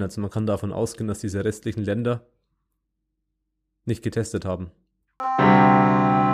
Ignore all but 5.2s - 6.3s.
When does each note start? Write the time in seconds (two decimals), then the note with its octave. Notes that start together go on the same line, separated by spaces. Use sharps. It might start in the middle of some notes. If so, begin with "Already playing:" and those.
Already playing: C4
5.38 D2 C3 G3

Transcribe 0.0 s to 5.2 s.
Also man kann davon ausgehen, dass diese restlichen Länder nicht getestet haben.